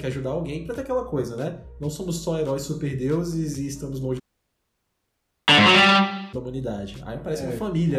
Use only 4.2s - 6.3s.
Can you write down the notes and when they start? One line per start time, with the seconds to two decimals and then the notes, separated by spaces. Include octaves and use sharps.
5.49 D3
5.58 G#2
5.66 F#3
5.74 G3